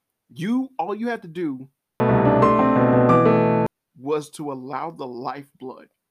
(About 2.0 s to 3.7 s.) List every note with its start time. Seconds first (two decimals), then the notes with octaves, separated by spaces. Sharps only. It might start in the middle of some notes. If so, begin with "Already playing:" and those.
Already playing: B2 A3 B5
2.09 C2
2.25 D4
2.42 A3 C6
2.59 C4
2.76 B2
2.93 B2
3.09 E3 D6
3.25 A3